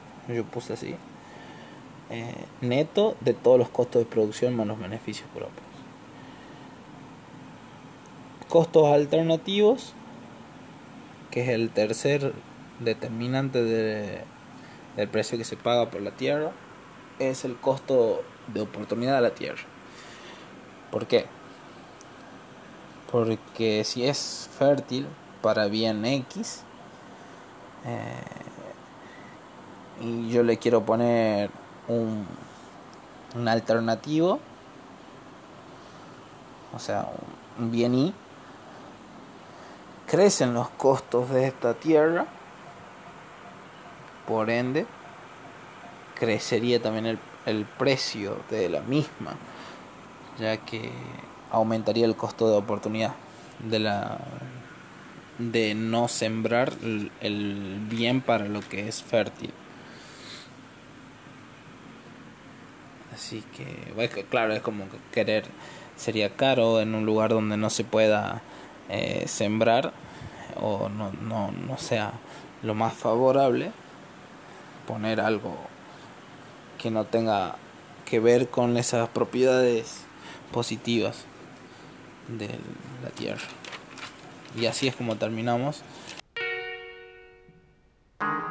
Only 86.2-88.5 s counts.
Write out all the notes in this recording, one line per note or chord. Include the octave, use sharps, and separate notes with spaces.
F#4 A#4
D3 D#3 G#3